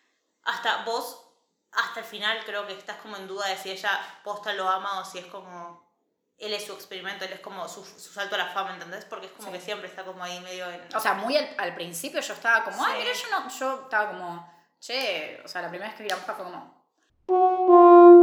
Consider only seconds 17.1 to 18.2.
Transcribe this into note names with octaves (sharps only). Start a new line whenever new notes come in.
F#4
F4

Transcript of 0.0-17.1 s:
hasta vos, hasta el final creo que estás como en duda de si ella posta lo ama o si es como él es su experimento, él es como su, su salto a la fama, ¿entendés? Porque es como Sí. que siempre está como ahí medio en... O sea, muy al, al principio yo estaba como, ay, mira, yo no, yo estaba como, che, o sea, la primera vez que vi la mosca fue como,